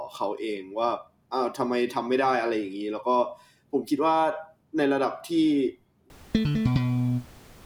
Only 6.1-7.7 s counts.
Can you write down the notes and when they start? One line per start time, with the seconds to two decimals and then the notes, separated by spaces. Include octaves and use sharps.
6.35 A3
6.45 D3
6.55 A3
6.65 B2
6.75 B2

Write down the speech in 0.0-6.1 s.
เขาเองว่าอ้าวทำไมทำไม่ได้อะไรอย่างนี้ แล้วก็ผมคิดว่าในระดับที่